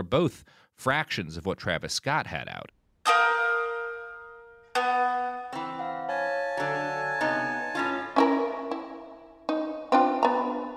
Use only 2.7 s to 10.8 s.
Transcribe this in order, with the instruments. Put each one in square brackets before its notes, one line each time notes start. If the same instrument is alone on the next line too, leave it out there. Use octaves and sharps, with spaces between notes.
[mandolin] A#4 F5 D#6 G6
B3
[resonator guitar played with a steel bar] E3 C4
[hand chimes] F5 F#5
[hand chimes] C#5 F5 [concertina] G#5 A5
[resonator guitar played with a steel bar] D3 F#3
C3 B3 D#4
A2 C#4 F4
[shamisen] C#4 E4 A#4
E4
D#4
C4 D4 F4
B3 A#5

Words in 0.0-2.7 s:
both fractions of what Travis Scott had out.